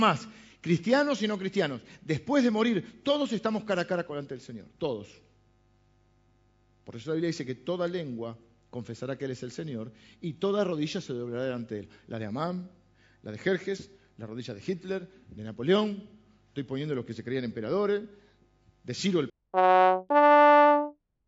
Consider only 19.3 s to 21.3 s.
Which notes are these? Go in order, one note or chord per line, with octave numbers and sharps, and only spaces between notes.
F#3
D4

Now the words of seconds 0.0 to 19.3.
más cristianos y no cristianos, después de morir, todos estamos cara a cara ante el Señor, todos. Por eso la Biblia dice que toda lengua confesará que Él es el Señor y toda rodilla se doblará delante de Él. La de Amán, la de Jerjes, la rodilla de Hitler, de Napoleón, estoy poniendo los que se creían emperadores, de Ciro el